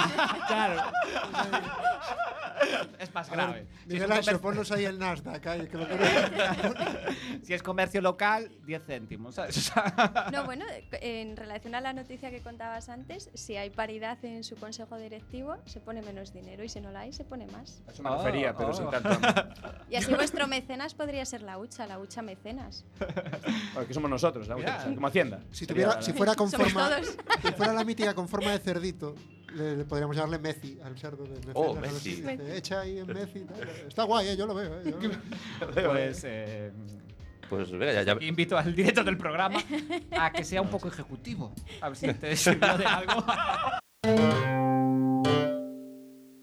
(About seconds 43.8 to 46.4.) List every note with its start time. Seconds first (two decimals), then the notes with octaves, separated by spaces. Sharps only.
44.04 A3
44.17 D#3
44.31 C3
45.25 D3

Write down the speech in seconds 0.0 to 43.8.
claro. es más grave. Si Miguel Ancho, comercio, ponnos ahí el Nasdaq. ahí, que lo si es comercio local, 10 céntimos. No, bueno, en relación a la noticia que contabas antes, si hay paridad en su consejo directivo, se pone menos dinero y si no la hay, se pone más. Eso me Oh, refería, pero oh. sin tanto. amor. Y así vuestro mecenas podría ser la hucha, la hucha mecenas. Bueno, que somos nosotros, la Mira. como Hacienda. Si, tuviera, fuera con forma. Si fuera la mítica con forma de cerdito, le, le podríamos llamarle Messi al cerdo de. Oh, a ver Messi. si dice, Echa ahí en Messi. tal. Está guay, eh, yo lo veo. eh, yo lo veo. pues. eh, Pues venga, ya, ya. invito al director del programa a que sea un poco ejecutivo. A ver si te sirvió de algo.